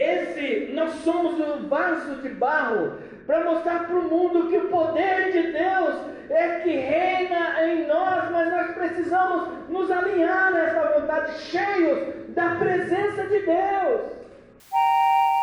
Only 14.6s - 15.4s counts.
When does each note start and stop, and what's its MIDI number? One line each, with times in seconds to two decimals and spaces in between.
14.73 15.40 79
14.73 15.40 82